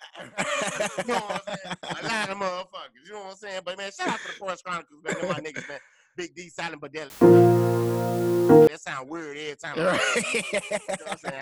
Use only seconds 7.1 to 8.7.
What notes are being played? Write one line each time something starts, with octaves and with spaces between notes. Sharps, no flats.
A#2 F3 A#3 F4
D#3 A#3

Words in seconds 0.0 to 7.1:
you know what I'm saying? A lot of motherfuckers. You know what I'm saying? But man, shout out to the Forest Chronicles, man. My niggas, man. Big D, Silent Budelli.